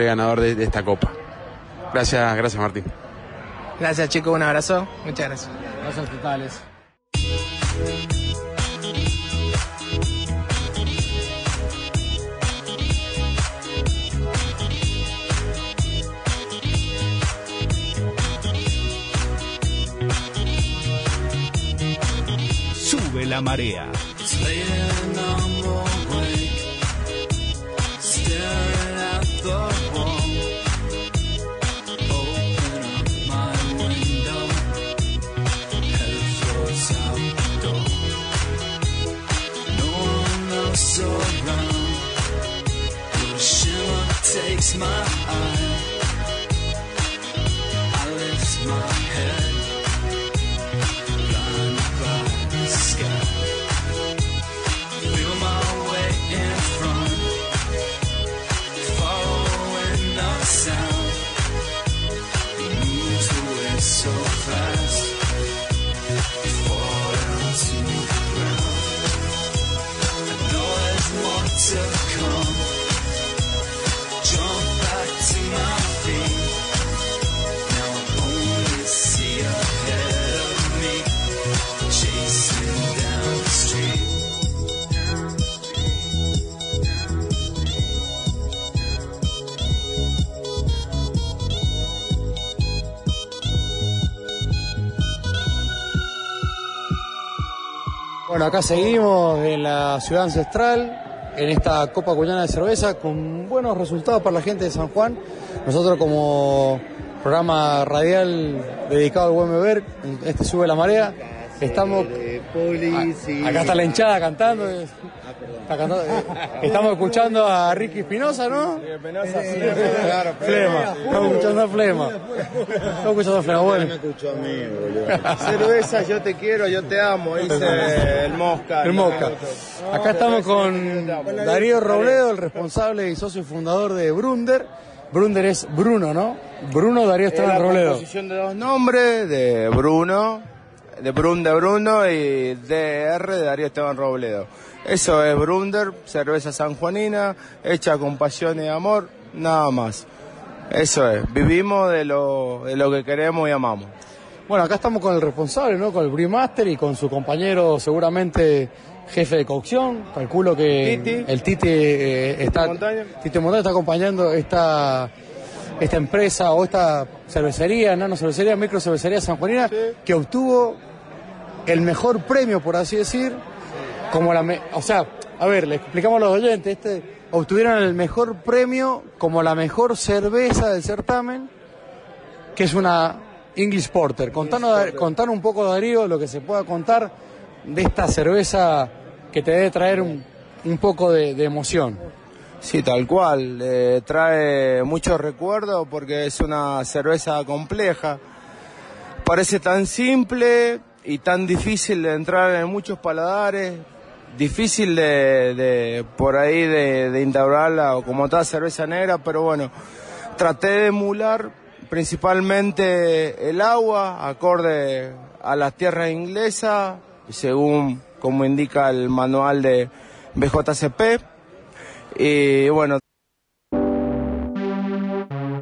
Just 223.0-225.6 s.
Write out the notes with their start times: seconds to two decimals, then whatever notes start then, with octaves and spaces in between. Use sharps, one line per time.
223.72 C#2 B3 D4 G4
224.55 G3
225.30 C#3